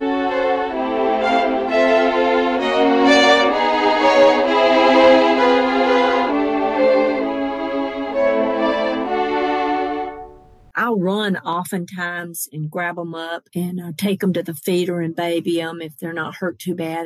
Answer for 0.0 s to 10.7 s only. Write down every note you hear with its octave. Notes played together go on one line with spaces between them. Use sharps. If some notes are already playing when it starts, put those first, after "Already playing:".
Already playing: C#4 F#4 A4
C5
A3 C4 E4 G4
F5
C4 F4 A4 E5
A#3 C#4 F#4 D#5
D5
B3 D#4 G#4
C#5
C4 E4 G#4
C5
C4 F4 G#4 B4
B4
A3 D4 G4
C5
C#4 E4 G#4
A3 C4 E4 C#5
D5
D4 F#4 A4